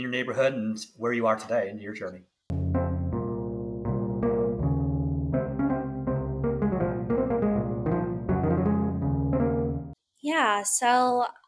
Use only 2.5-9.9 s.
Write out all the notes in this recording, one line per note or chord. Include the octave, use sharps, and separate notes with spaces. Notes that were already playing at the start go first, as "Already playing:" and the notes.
Already playing: F2 C#3
C4
C2 A#2
C2 A#2
A#3
D#2 C#3
C#2 C3 C4
C#4
C4
C#2 C3 C4
A#3
G#3
F#3
C2 A#2 F3
A#3
C4
A#3
G#3
C2 A#2
D#3
F3
F2 C#3 F#3
D#3
F3
F#3
G#3
D#2 C#3
C4
A#3